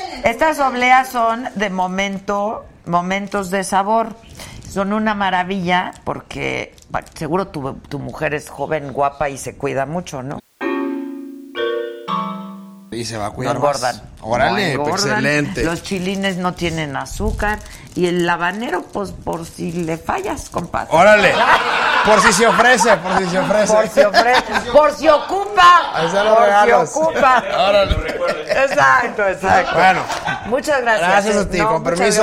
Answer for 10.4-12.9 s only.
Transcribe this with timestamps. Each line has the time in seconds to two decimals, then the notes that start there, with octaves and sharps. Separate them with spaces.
10.61 B3 C#4 E4 F4 G4 C#5
11.55 F4 A#4 B4 D5
12.08 F3 G3 A5 B5 C#6 D6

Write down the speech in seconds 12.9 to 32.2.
Y se va a cuidar No engordan. Órale, No excelente. Los chilines no tienen azúcar. Y el habanero, pues por si le fallas, compadre. Órale. Por si se ofrece, por si se ofrece. Por si ofrece, por si ocupa. Ahí están los por regalos. si ocupa. Órale. Exacto, exacto. Bueno. Muchas gracias. Gracias a eh. ti, No, con muchas permiso.